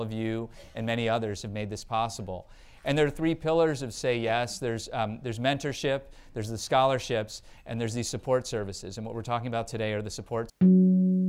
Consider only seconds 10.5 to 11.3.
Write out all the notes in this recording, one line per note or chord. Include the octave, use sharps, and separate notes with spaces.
F#3